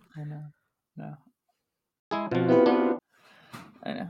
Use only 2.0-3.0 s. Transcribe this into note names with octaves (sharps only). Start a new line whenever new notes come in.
G#3 E4 G#4
B2 F3 C4 F4 F#4
B3 E4 G4 B4
B3 D4